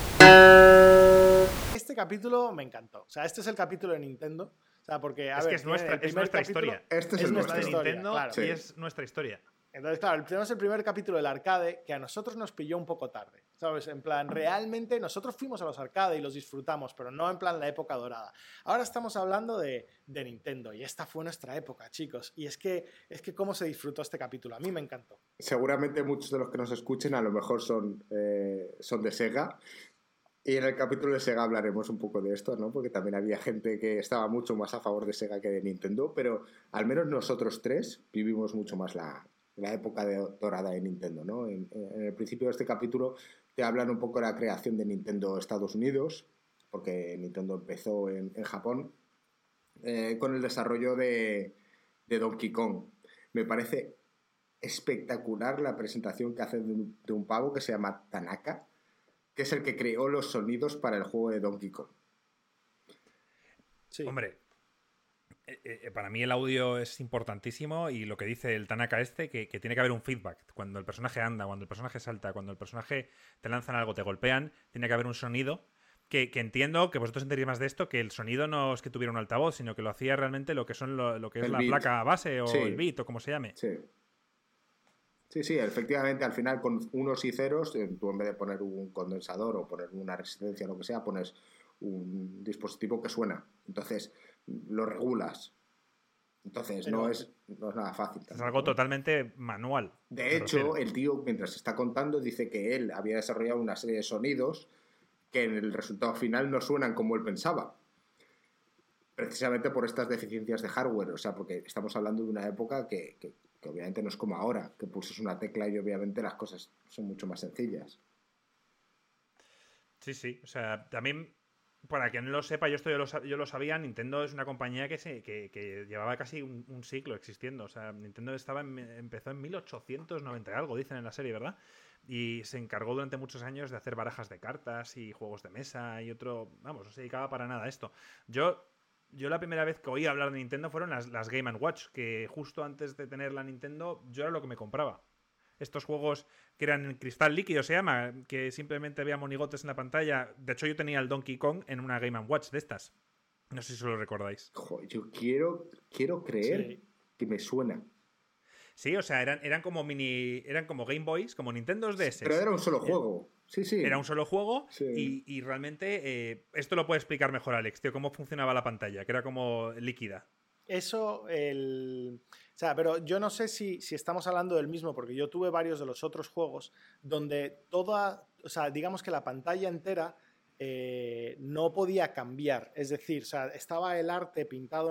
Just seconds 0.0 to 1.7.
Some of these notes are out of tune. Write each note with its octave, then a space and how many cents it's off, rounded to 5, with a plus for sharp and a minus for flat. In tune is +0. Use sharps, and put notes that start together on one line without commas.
F#3 +25